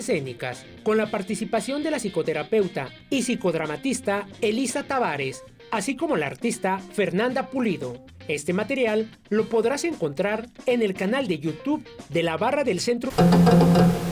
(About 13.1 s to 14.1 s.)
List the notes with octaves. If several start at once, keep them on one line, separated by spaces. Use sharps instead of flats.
D3 F3
F2 A3
D3 F3 A#3
F2
D3 F3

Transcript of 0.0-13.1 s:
Escénicas, con la participación de la psicoterapeuta y psicodramatista Elisa Tavares, así como la artista Fernanda Pulido. Este material lo podrás encontrar en el canal de YouTube de la barra del Centro